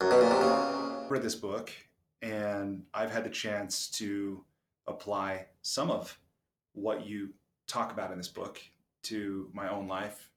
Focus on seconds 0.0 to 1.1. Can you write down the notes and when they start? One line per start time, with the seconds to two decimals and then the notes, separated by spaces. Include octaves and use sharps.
0.01 F#2
0.11 B2
0.21 A#2
0.31 C3
0.41 C#3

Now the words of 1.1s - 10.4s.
read this book and I've had the chance to apply some of what you talk about in this book to my own life,